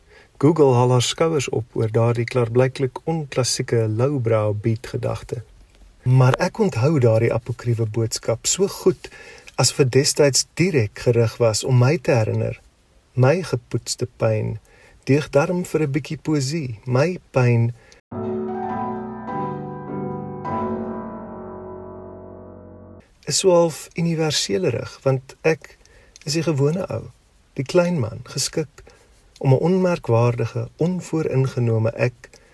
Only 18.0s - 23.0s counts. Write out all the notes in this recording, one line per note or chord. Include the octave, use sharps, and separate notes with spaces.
B1 B2 A3
F#5
G5
A5
B1 B2 A3 G5 B5
D2 D3 G3 B3 G5 B5
D2 D3 G3 B3
F#1 F#2 E3 A3 G5 B5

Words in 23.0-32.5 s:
is so half universelerig want ek is die gewone ou, die klein man, geskik om 'n onmerkwaardige, onvooringenome ek